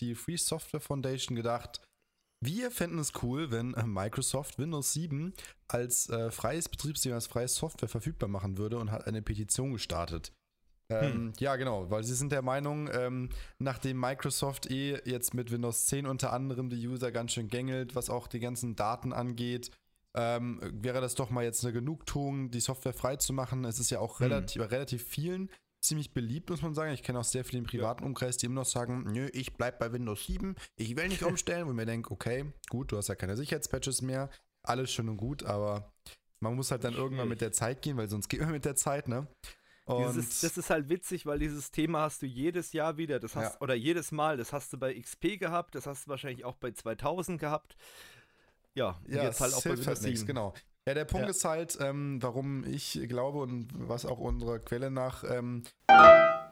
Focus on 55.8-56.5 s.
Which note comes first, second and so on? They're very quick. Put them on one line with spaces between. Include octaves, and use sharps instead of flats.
G5 F6 D#6 E5